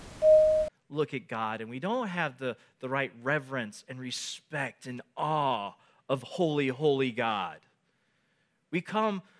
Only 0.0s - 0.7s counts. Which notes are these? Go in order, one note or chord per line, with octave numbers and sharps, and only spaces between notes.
D#5